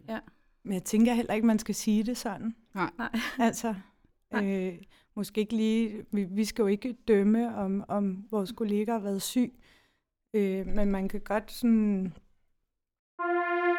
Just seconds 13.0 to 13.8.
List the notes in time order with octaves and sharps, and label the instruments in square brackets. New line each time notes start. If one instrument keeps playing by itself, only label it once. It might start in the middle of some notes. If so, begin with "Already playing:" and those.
[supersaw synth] F4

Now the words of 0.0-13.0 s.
Ja. Men jeg tænker heller ikke, man skal sige det sådan. Nej. Nej. Altså, Nej. Øh, måske ikke lige, vi, vi skal jo ikke dømme, om, om vores kollega har været syg, øh, men man kan godt sådan